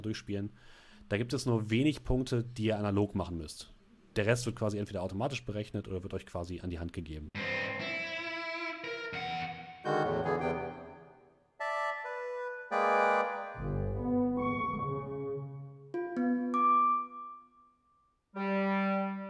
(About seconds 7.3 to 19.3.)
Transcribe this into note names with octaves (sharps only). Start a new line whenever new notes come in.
G2 C4
E4
A#4
E2 F#5
D3 D#3 G#3 F#4 G6
E2 A2
D3 E3 B3 G#4
E2 C3 B3 G5
D5 E5 A5
B4
G#3 A#3 G#4 B4 D5 G5
G1
B3
C#6
C#3
F4
B3
D6
G3